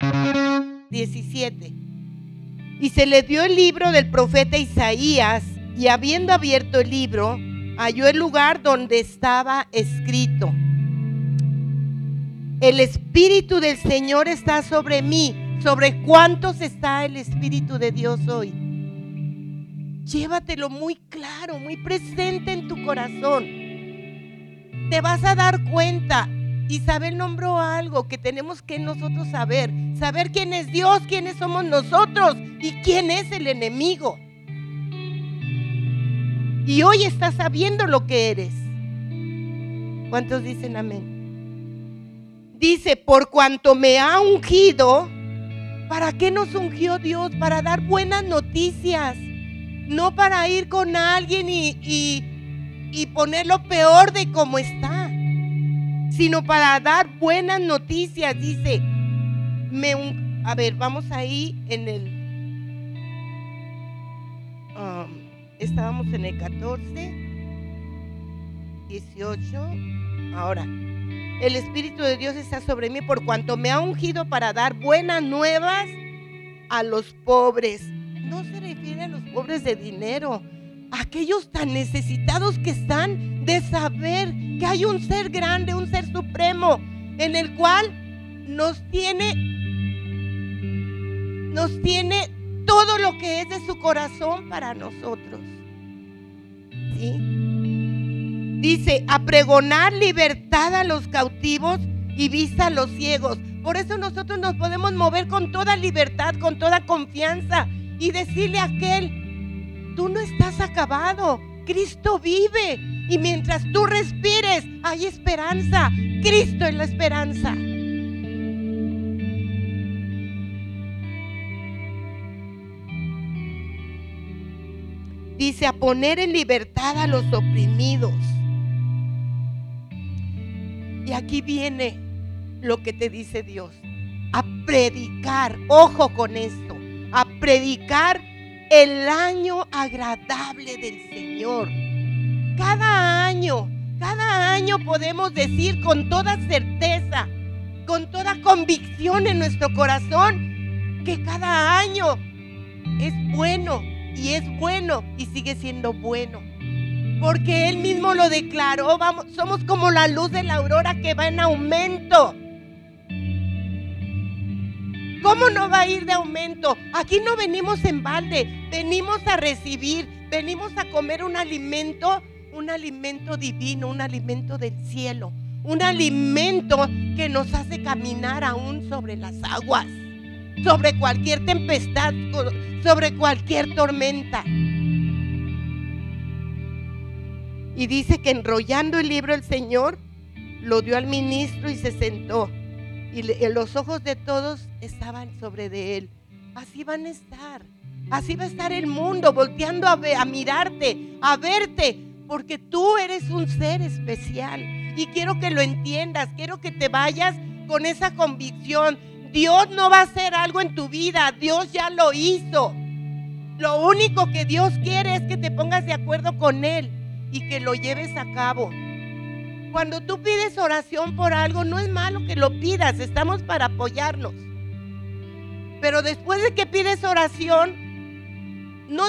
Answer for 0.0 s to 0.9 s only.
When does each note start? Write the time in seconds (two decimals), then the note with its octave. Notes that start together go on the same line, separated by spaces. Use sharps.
0.03 C#3
0.13 C#3
0.24 C#4
0.34 C#4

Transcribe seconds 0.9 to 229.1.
17, y se le dio el libro del profeta Isaías, y habiendo abierto el libro, halló el lugar donde estaba escrito. El Espíritu del Señor está sobre mí. ¿Sobre cuántos está el Espíritu de Dios hoy? Llévatelo muy claro, muy presente en tu corazón. Te vas a dar cuenta, Isabel nombró algo que tenemos que nosotros saber. Saber quién es Dios, quiénes somos nosotros y quién es el enemigo. Y hoy estás sabiendo lo que eres. ¿Cuántos dicen amén? Dice, por cuanto me ha ungido, ¿para qué nos ungió Dios? Para dar buenas noticias. No para ir con alguien y, y, poner lo peor de cómo está sino para dar buenas noticias. Dice, me, a ver, vamos ahí en el, um, estábamos en el 14, 18, ahora. El Espíritu de Dios está sobre mí por cuanto me ha ungido para dar buenas nuevas a los pobres. No se refiere a los pobres de dinero, aquellos tan necesitados que están de saber que hay un ser grande, un ser supremo, en el cual nos tiene, nos tiene todo lo que es de su corazón para nosotros. Dice, a pregonar libertad a los cautivos y vista a los ciegos. Por eso nosotros nos podemos mover con toda libertad, con toda confianza y decirle a aquel, Tú no estás acabado. Cristo vive. Y mientras tú respires, hay esperanza. Cristo es la esperanza. Dice a poner en libertad a los oprimidos. Y aquí viene lo que te dice Dios. A predicar, ojo con esto, a predicar el año agradable del Señor. Cada año, cada año podemos decir con toda certeza, con toda convicción en nuestro corazón, que cada año es bueno y es bueno y sigue siendo bueno. Porque Él mismo lo declaró, vamos, somos como la luz de la aurora que va en aumento. ¿Cómo no va a ir de aumento? Aquí no venimos en balde, venimos a recibir, venimos a comer un alimento, un alimento divino, un alimento del cielo, un alimento que nos hace caminar aún sobre las aguas, sobre cualquier tempestad, sobre cualquier tormenta. Y dice que enrollando el libro el Señor lo dio al ministro y se sentó y los ojos de todos estaban sobre de él. Así van a estar. Así va a estar el mundo volteando a, a mirarte, a verte, porque tú eres un ser especial. Y quiero que lo entiendas, quiero que te vayas con esa convicción. Dios no va a hacer algo en tu vida, Dios ya lo hizo. Lo único que Dios quiere es que te pongas de acuerdo con Él y que lo lleves a cabo. Cuando tú pides oración por algo, no es malo que lo pidas, estamos para apoyarnos. Pero después de que pides oración, no